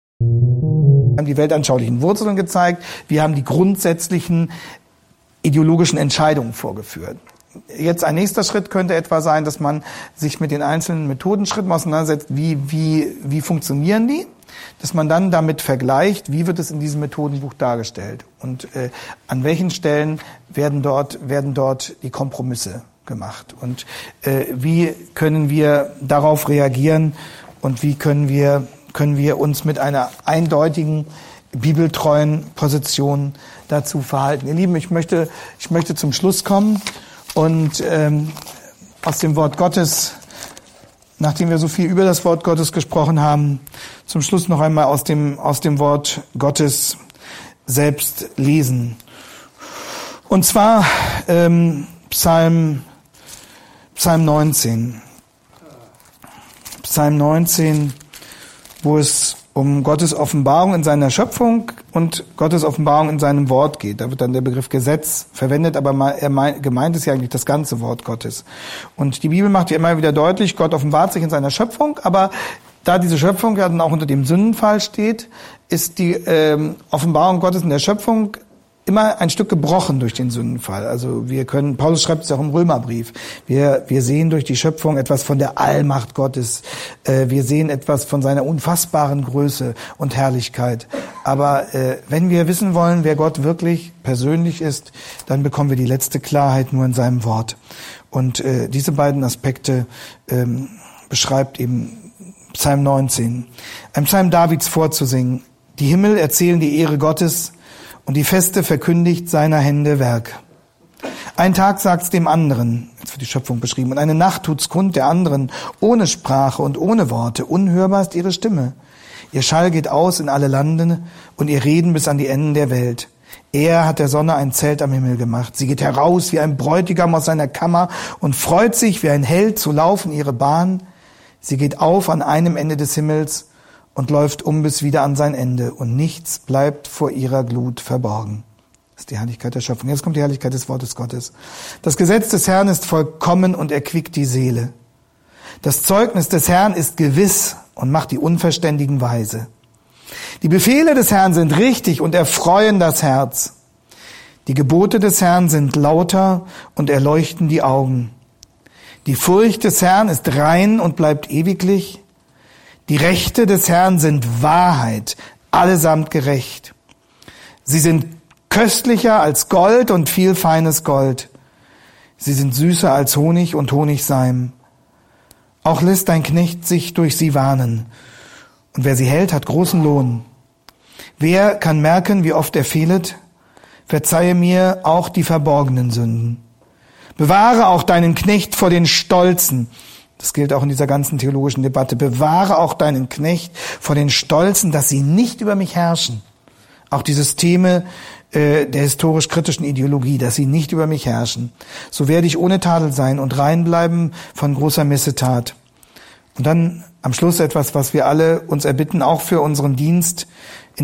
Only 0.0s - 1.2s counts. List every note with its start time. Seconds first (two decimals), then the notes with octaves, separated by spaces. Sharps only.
0.21 A#2
0.42 B2
0.62 D#3
0.82 C#3
1.03 A#2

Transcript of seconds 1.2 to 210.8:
haben die weltanschaulichen Wurzeln gezeigt. Wir haben die grundsätzlichen ideologischen Entscheidungen vorgeführt. Jetzt ein nächster Schritt könnte etwa sein, dass man sich mit den einzelnen Methodenschritten auseinandersetzt, wie, wie, wie funktionieren die, dass man dann damit vergleicht, wie wird es in diesem Methodenbuch dargestellt? Und äh, an welchen Stellen werden dort, werden dort die Kompromisse gemacht? Und äh, wie können wir darauf reagieren? Und wie können wir, können wir uns mit einer eindeutigen bibeltreuen Position dazu verhalten. Ihr Lieben, ich möchte, ich möchte zum Schluss kommen und ähm, aus dem Wort Gottes, nachdem wir so viel über das Wort Gottes gesprochen haben, zum Schluss noch einmal aus dem, aus dem Wort Gottes selbst lesen. Und zwar ähm, Psalm, Psalm 19. Psalm 19, wo es um Gottes Offenbarung in seiner Schöpfung und Gottes Offenbarung in seinem Wort geht. Da wird dann der Begriff Gesetz verwendet, aber er meint, gemeint ist ja eigentlich das ganze Wort Gottes. Und die Bibel macht ja immer wieder deutlich, Gott offenbart sich in seiner Schöpfung, aber da diese Schöpfung ja dann auch unter dem Sündenfall steht, ist die ähm, Offenbarung Gottes in der Schöpfung immer ein Stück gebrochen durch den Sündenfall. Also wir können, Paulus schreibt es auch im Römerbrief, wir, wir sehen durch die Schöpfung etwas von der Allmacht Gottes. Äh, wir sehen etwas von seiner unfassbaren Größe und Herrlichkeit. Aber äh, wenn wir wissen wollen, wer Gott wirklich persönlich ist, dann bekommen wir die letzte Klarheit nur in seinem Wort. Und äh, diese beiden Aspekte ähm, beschreibt eben Psalm 19. Ein Psalm Davids vorzusingen. Die Himmel erzählen die Ehre Gottes, und die Feste verkündigt seiner Hände Werk. Ein Tag sagt's dem anderen, jetzt wird die Schöpfung beschrieben, und eine Nacht tut's kund der anderen, ohne Sprache und ohne Worte, unhörbar ist ihre Stimme. Ihr Schall geht aus in alle Lande und ihr Reden bis an die Enden der Welt. Er hat der Sonne ein Zelt am Himmel gemacht. Sie geht heraus wie ein Bräutigam aus seiner Kammer und freut sich wie ein Held zu laufen ihre Bahn. Sie geht auf an einem Ende des Himmels und läuft um bis wieder an sein Ende und nichts bleibt vor ihrer Glut verborgen. Das ist die Herrlichkeit der Schöpfung. Jetzt kommt die Herrlichkeit des Wortes Gottes. Das Gesetz des Herrn ist vollkommen und erquickt die Seele. Das Zeugnis des Herrn ist gewiss und macht die Unverständigen weise. Die Befehle des Herrn sind richtig und erfreuen das Herz. Die Gebote des Herrn sind lauter und erleuchten die Augen. Die Furcht des Herrn ist rein und bleibt ewiglich. Die Rechte des Herrn sind Wahrheit, allesamt gerecht. Sie sind köstlicher als Gold und viel feines Gold. Sie sind süßer als Honig und Honigseim. Auch lässt dein Knecht sich durch sie warnen. Und wer sie hält, hat großen Lohn. Wer kann merken, wie oft er fehlet? Verzeihe mir auch die verborgenen Sünden. Bewahre auch deinen Knecht vor den Stolzen. Das gilt auch in dieser ganzen theologischen Debatte. Bewahre auch deinen Knecht vor den Stolzen, dass sie nicht über mich herrschen. Auch die Systeme äh, der historisch-kritischen Ideologie, dass sie nicht über mich herrschen. So werde ich ohne Tadel sein und rein bleiben von großer Missetat. Und dann am Schluss etwas, was wir alle uns erbitten, auch für unseren Dienst in